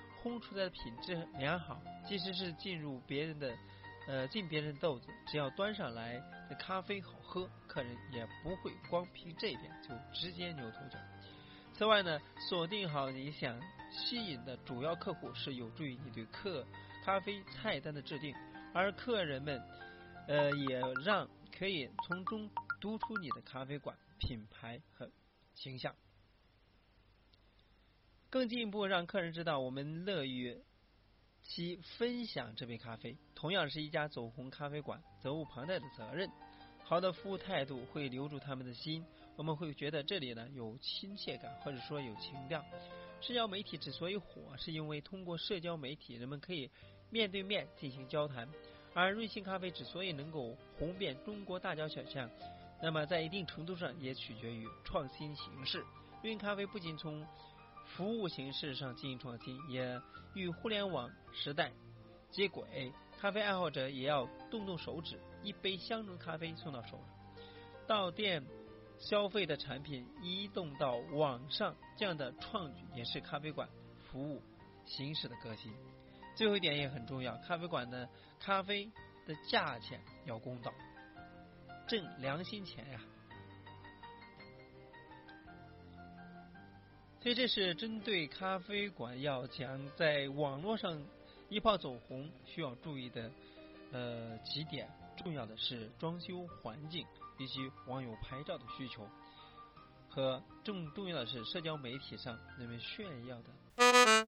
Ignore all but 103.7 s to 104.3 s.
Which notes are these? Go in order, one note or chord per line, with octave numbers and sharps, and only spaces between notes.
B3
B3
A3